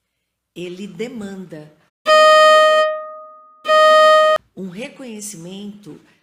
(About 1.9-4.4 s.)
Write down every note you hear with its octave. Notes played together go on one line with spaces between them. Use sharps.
D#5
D#5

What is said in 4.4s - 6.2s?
um reconhecimento